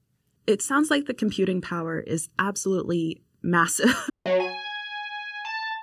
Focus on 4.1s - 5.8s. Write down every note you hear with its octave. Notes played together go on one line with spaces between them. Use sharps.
F#3
G#5
A5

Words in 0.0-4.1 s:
It sounds like the computing power is absolutely massive